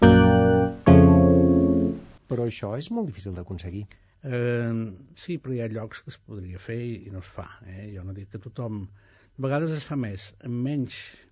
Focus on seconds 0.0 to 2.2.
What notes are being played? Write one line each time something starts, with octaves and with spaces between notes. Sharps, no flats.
A#1 F#2 A#3 D5 G5 F#6
F2 C#3 F3 A3 C#5